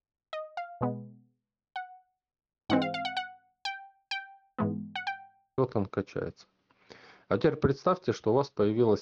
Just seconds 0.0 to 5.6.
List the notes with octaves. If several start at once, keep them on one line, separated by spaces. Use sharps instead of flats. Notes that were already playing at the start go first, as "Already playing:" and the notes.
D#5
F5
B2 G#3 B3
F#5
G#2 E3 G#3 C4 F#5
F5
F5
F#5
F#5
G5
G5
G#2 E3 G#3 B3
F#5
G5